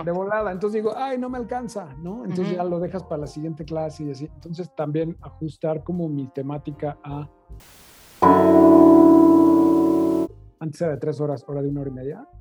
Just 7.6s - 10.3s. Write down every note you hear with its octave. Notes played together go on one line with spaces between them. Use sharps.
F#2 D3 E4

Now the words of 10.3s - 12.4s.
antes era de tres horas, hora de una hora y media.